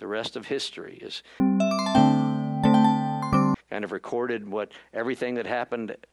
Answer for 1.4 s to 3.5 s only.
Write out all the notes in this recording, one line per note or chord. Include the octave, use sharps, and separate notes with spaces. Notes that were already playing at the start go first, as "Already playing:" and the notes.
Already playing: G3 C4
E5
D6
C6
A5
D3 A3 C4 G5
D3 A3 C4 A5
G5
A5
C6
D3 G3 C4 D6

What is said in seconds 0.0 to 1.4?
The rest of history is